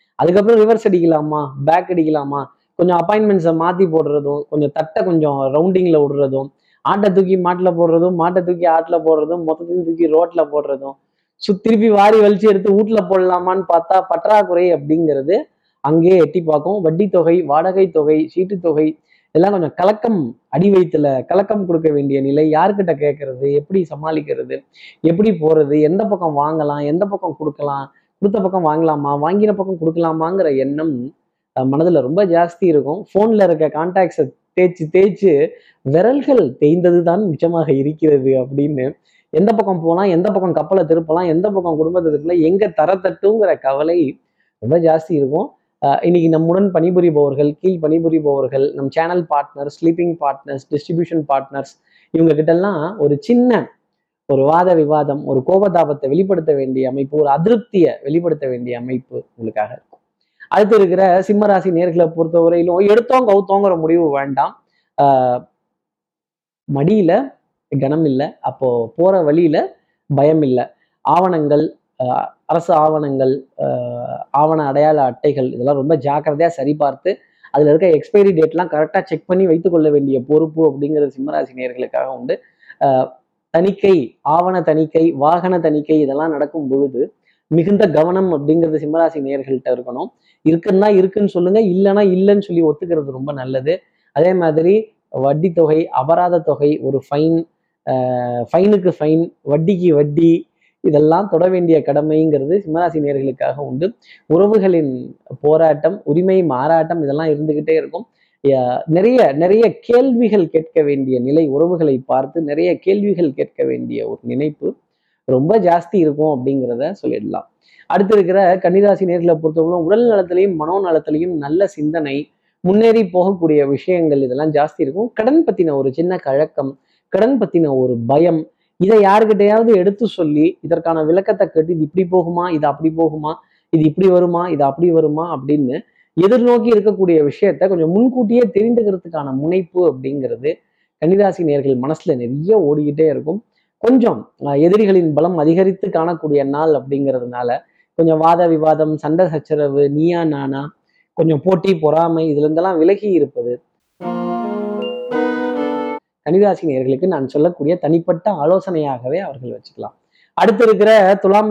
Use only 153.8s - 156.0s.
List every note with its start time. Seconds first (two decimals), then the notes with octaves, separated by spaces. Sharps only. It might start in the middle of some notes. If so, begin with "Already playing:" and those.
154.01 F3 A#3 F4
154.41 G#3
154.78 B4 F7
155.11 B3 D#4 A#4 B4 F#5
155.56 D4 A4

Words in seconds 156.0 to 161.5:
கன்னிராசி நேர்களுக்கு நான் சொல்லக்கூடிய தனிப்பட்ட ஆலோசனையாகவே அவர்கள் வச்சுக்கலாம். அடுத்து இருக்கிற துலாம்